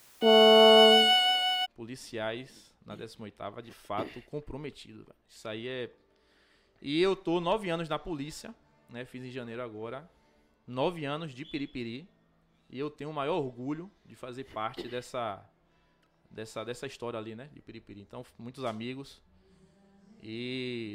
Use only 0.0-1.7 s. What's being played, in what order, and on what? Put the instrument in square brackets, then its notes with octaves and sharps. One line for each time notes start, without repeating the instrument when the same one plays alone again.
[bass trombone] A3 [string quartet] F#5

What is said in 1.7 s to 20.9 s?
policiais na 18ª de fato comprometidos. Isso aí é. E eu tô nove anos na polícia, né? Fiz em janeiro agora. Nove anos de Piripiri. E eu tenho o maior orgulho de fazer parte dessa, dessa, dessa história ali, né? De Piripiri. Então, muitos amigos. E